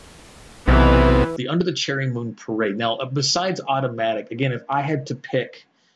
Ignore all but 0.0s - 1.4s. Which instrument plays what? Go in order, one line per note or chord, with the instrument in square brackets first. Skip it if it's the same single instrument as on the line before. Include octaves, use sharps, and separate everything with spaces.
[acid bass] B1 [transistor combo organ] C3 B3 [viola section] E3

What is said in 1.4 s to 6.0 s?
the Under the Cherry Moon Parade. Now, uh, besides Automatic, again, if I had to pick